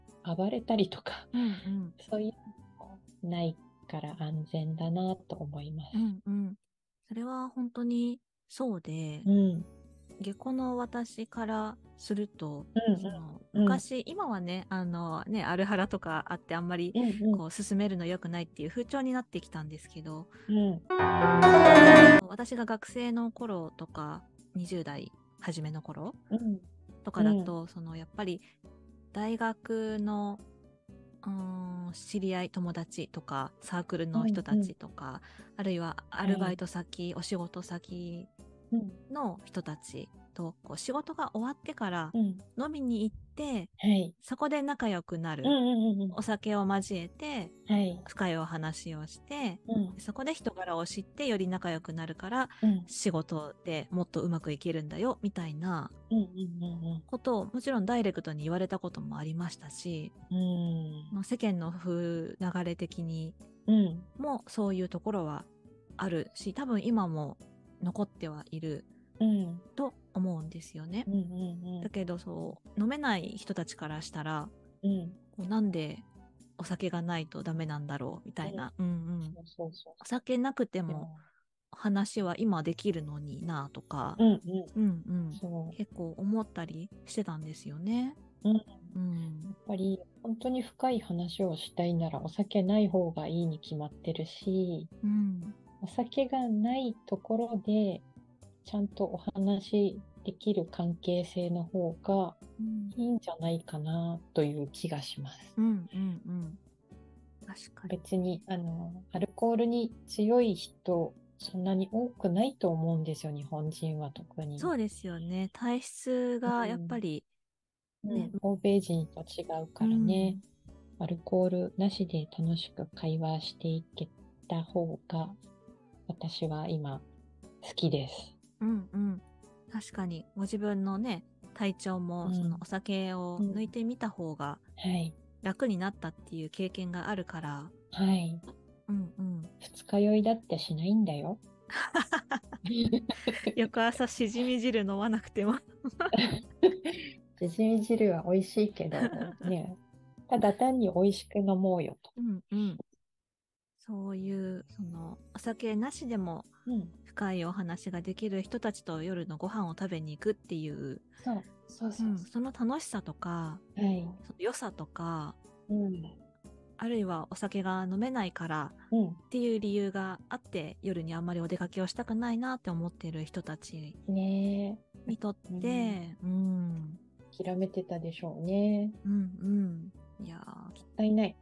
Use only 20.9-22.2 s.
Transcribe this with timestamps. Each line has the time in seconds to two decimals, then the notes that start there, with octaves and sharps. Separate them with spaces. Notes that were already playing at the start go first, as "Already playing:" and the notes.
Already playing: F#4
20.99 F2
21.21 C3 F3
21.42 F2 F#4
21.54 E4
21.65 C3 F3 D#4
21.75 D4
21.86 B2 D#4
21.96 D4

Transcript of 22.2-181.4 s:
私が学生の頃とか、20代初めの頃？うん。とかだと、そのやっぱり大学のうーん知り合い友達とかサークルの人たちとか、あるいはアルバイト先、お仕事先うん。の人たちとこう仕事が終わってからうん。飲みに行って、はい。そこで仲良くなる、うんうんうんうん。お酒を交えてはい。深いお話をしてうん。そこで人柄を知ってより仲良くなるからうん。仕事でもっとうまくいけるんだよみたいなことをもちろんダイレクトに言われたこともありましたし、うん。まあ世間の風流れ的にうん。もそういうところはあるし多分今も残ってはいるうん。と思うんですよね。う。んうんだけどそう飲めない人たちからしたらうん。こうなんでお酒がないとダメなんだろうみたいな、うん。うんそうそうそお酒なくてう。も話は今できるのになとかう、んうん。うんうん。結構思ったりしてたんですよね。うん。うん。やっぱり本当に深い話をしたいならお酒ない方がいいに決まってるし、うん。お酒がないところでちゃんとお話できる関係性の方がうんいいんじゃないかなという気がします。うんうんうん確かに。別にあのアルコールに強い人そんなに多くないと思うんですよ日本人は特に。そうですよね。体質がやっぱり、ねうん欧米人と違うからね、アルコールなしで楽しく会話していけた方が私は今好きです。うんうん。確かに、ご自分のね、体調も、うんそのお酒を抜いてみた方がはい。楽になったっていう経験があるから、はい。うんうん。二日酔いだってしないんだよ。翌朝しじみ汁飲まなくても。しじみ汁は美味しいけど、ね、ただ単に美味しく飲もうよと。うんうん。そういう、その、お酒なしでもうん。深いお話ができる人たちと夜のご飯を食べに行くっていう、その楽しさとか、う。はい。その良さとか、うん。あるいはお酒が飲めないからうん。っていう理由があって夜にあんまりお出かけをしたくないなって思ってる人たちねにとって、うん、え、諦めてたでしょうね。うん、うん。いやもったいない。